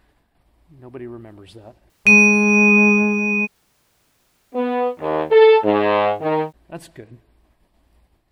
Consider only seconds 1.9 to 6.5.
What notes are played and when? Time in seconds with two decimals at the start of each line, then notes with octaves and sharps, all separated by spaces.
2.07 G#3 D#7
4.54 B3
5.00 D#2
5.31 A4
5.64 G#2
6.22 D#3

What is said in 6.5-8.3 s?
That's good.